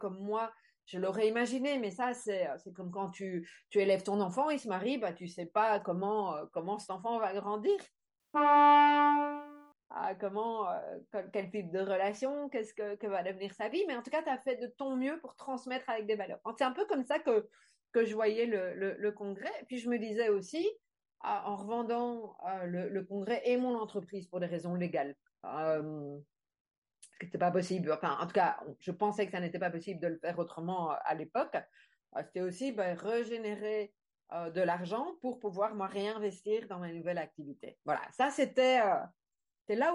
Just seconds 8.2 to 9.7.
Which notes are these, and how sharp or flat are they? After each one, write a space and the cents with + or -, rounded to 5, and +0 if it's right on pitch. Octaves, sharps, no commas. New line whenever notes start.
D4 -10